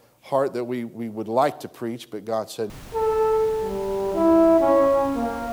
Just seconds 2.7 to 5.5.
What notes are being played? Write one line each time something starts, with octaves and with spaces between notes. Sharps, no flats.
A4
G3
E4
C#4
A#3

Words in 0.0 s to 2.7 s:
heart that we, we would like to preach, but God said,